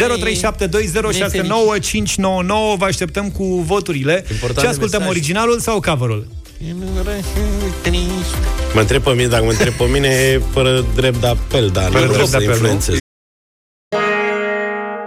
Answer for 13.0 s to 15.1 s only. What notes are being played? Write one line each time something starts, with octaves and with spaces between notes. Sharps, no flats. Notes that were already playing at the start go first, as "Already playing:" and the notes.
G#3 A#3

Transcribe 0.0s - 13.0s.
0372069599 Vă așteptăm cu voturile. Important Ce de ascultăm, mesaj. originalul sau coverul? Mă întreb pe mine, dacă mă întreb pe mine, e fără drept de apel, dar nu Fără vreau drept să de apel, nu? influențez.